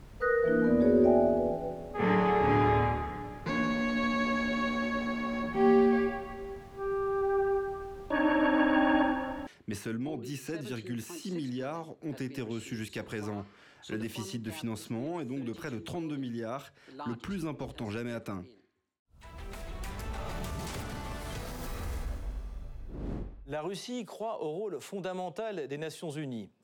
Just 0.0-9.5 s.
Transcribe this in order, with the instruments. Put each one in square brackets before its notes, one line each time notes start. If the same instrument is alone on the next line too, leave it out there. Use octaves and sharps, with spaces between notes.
[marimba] A#4 B4 D#6 F#6 A#6
E3 A#3 D4 E4
E2 B3 D5
C#4 F#4 G#4 C#5
D5 E5 G5 G#5
B4
[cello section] A2 D3 F#3 [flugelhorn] G#4
[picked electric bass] D1 [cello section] E2 B2 D3
[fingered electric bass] E3 A#3 D4 [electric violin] C#5
[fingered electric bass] A#3 [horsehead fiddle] G4 C#5
[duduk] G4
[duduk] C4 [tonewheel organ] D4 D#4 C#5